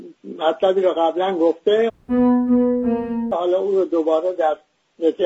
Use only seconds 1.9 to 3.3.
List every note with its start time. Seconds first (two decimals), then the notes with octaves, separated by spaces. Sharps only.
2.10 B3
2.47 B3
2.84 A#3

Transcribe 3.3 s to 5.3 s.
حالا او رو دوباره در یکی